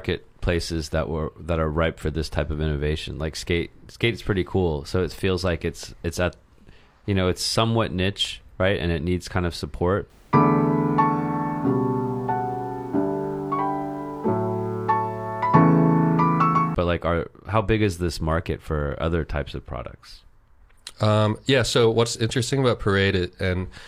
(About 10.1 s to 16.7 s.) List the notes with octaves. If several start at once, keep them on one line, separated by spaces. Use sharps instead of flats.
E2 D3 A3 B5 D6
A5 C#6
C#2 B2 G3
F#5 A5
D2 D3 G3
C#6
G5 B5
A2 F#3 A3
A5 C#6
B5
E2 C#3 E3 A3 A5 C#6
B5 D6
C#6 E6
C#6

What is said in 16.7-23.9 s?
But like, are how big is this market for other types of products? Um, yeah. So what's interesting about Parade i- and